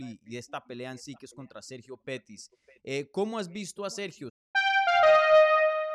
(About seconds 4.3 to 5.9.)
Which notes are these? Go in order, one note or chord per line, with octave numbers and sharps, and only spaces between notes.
G5
F5
D#5